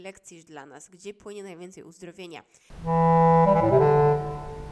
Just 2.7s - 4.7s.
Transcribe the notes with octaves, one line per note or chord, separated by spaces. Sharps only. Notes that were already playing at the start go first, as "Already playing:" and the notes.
E3
G3
E3
A2
C3
D3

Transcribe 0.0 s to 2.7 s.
lekcji dla nas, gdzie płynie najwięcej uzdrowienia.